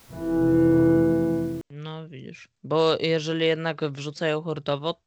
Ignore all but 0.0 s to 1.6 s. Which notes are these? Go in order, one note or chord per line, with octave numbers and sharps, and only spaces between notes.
F1 E3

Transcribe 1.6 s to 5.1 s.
No widzisz, bo jeżeli jednak wrzucają hurtowo,